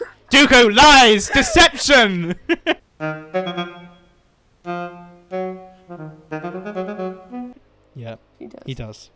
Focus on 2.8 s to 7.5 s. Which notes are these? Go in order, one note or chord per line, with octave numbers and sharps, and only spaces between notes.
D#3
F#3
F3
F3
F3
F#3
F3
D#3
D#3
F3
F#3
G#3
F#3
G#3
F#3
B3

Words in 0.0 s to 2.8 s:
Dooku lies, deception.